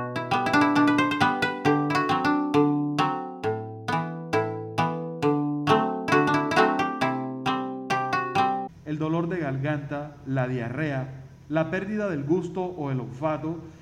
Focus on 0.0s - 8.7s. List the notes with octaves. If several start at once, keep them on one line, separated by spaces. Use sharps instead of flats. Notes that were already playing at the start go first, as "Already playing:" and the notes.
Already playing: B2 F#4
E4
G3 B3
E4
D4
E4
B2 D4
B4
C5
C5
G3 B3 B4
B4
D3 G4
E4 F#4
F#3 C4
D4
D3
F#3 C4
A2
E3 B3
A2 E4
E3 B3
D3
F#3 A3 C4
D3 E4 F#4
D4
E4
E4
F#3 A3 C4 F#4
G4
C3 E4
G3 C4
C3 G4
F#4
G3 C4